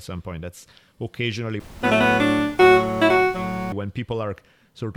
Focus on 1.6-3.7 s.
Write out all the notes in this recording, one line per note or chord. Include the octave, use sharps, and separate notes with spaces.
A2 F#3 B3
A3
B3
D4
A2 F#3 F#4
E4
F#4
A2 F#3